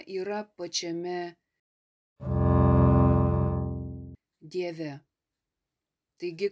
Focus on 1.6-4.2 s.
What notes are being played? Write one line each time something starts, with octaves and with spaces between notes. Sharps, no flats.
C2 F2